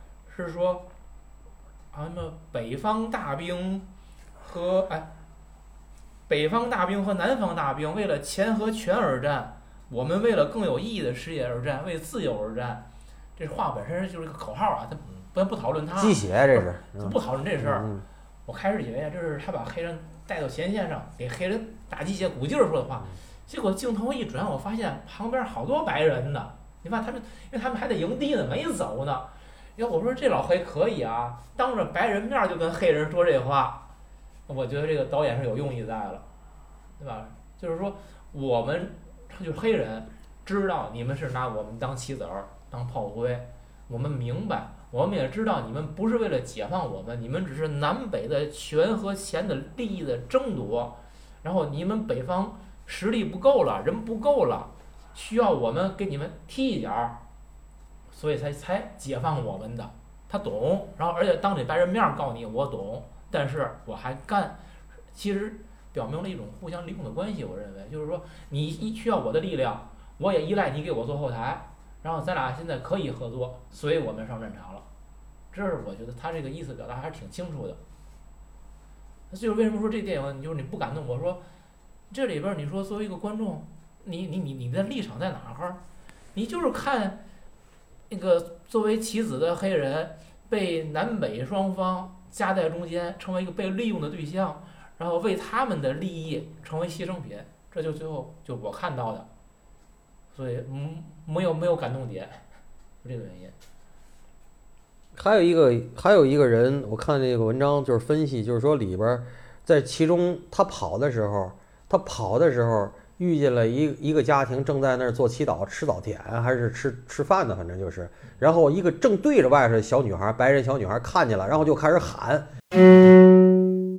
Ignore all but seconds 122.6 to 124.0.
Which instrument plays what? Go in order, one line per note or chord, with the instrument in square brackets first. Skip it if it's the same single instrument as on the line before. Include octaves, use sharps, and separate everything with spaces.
[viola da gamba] F#3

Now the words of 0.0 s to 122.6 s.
是说啊什么北方大兵。和哎，北方大兵和南方大兵为了钱和权而战，我们为了更有意义的事业而战，为自由而战。这话本身就是个口号啊，他不不讨论他。鸡血这是。不讨论这事儿。我开始以为这是他把黑人带到前线上，给黑人打鸡血鼓劲儿说的话。结果镜头一转，我发现旁边好多白人呢。你看他们，因为他们还在营地呢，没走呢。要我说这老黑可以啊，当着白人面就跟黑人说这话。我觉得这个导演是有用意在了，对吧？就是说，我们就黑人，知道你们是拿我们当棋子儿、当炮灰，我们明白，我们也知道你们不是为了解放我们，你们只是南北的权和钱的利益的争夺，然后你们北方实力不够了，人不够了，需要我们给你们踢一脚，所以才才解放我们的。他懂，然后而且当着白人面告你，我懂。但是我还干，其实表明了一种互相利用的关系。我认为，就是说，你一需要我的力量，我也依赖你给我做后台，然后咱俩现在可以合作，所以我们上战场了。这是我觉得他这个意思表达还是挺清楚的。那就是为什么说这电影就是你不感动？我说这里边你说作为一个观众，你你你你的立场在哪儿？你就是看那个作为棋子的黑人被南北双方。夹在中间，成为一个被利用的对象，然后为他们的利益成为牺牲品，这就最后就我看到的，所以嗯，没有没有感动点，是这个原因。还有一个还有一个人，我看这个文章就是分析，就是说里边在其中他跑的时候，他跑的时候。遇见了一一个家庭正在那儿做祈祷、吃早点还是吃吃饭呢？反正就是，然后一个正对着外头的小女孩，白人小女孩看见了，然后就开始喊